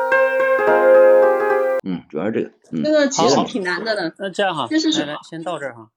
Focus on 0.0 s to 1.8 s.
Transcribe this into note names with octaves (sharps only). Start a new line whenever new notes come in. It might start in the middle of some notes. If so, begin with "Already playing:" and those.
Already playing: C4 A#4
C5
C5
G#4
G#3 C4 F4 A#4
G#4
G4
G#4
G4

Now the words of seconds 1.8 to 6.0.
嗯，主要是这个。这个其实挺难的呢。那这样哈，来来，先到这儿哈。